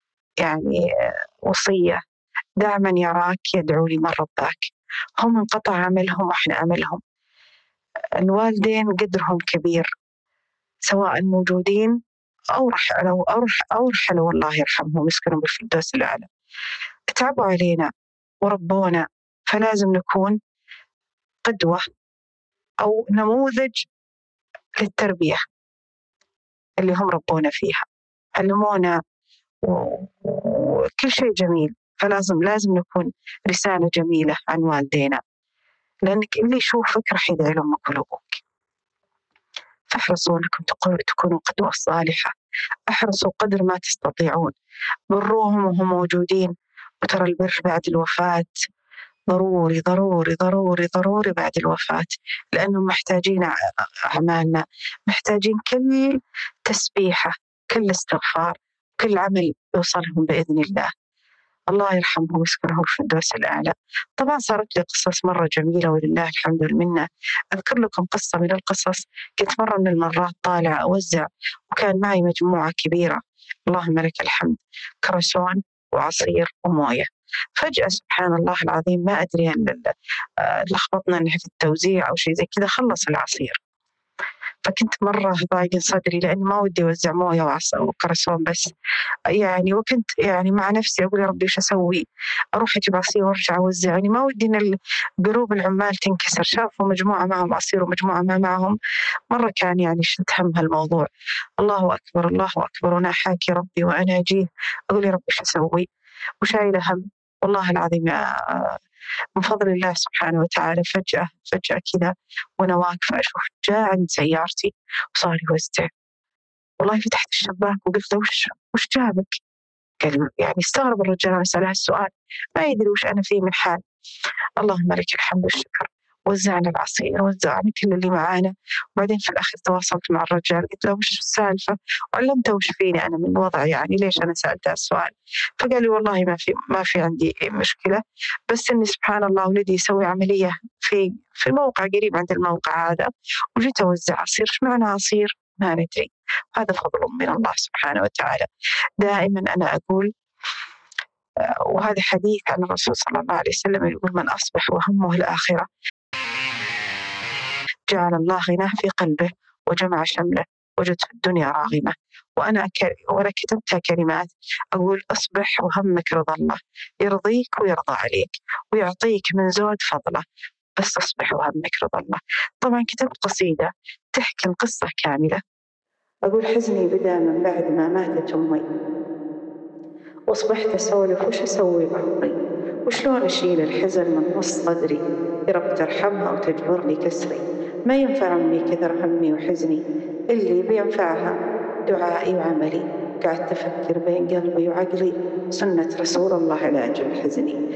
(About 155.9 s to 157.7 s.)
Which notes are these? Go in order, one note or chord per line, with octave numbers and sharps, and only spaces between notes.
C3
A#2
C3
A#2
G#2
A#2
G#2
G2
A#2
C#3
C3
C#3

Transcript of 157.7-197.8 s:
جعل الله غناه في قلبه وجمع شمله وجد في الدنيا راغمة. وأنا وأنا كتبتها كلمات أقول أصبح وهمك رضا الله يرضيك ويرضى عليك ويعطيك من زود فضله بس أصبح وهمك رضا الله. طبعا كتبت قصيدة تحكي القصة كاملة. أقول حزني بدأ من بعد ما ماتت أمي وأصبحت أسولف وش أسوي بعمري وشلون أشيل الحزن من نص صدري؟ يا رب ترحمها وتجبر لي كسري. ما ينفع أمي كثر همي وحزني. اللي بينفعها دعائي وعملي. قعدت أفكر بين قلبي وعقلي. سنة رسول الله علاج الحزن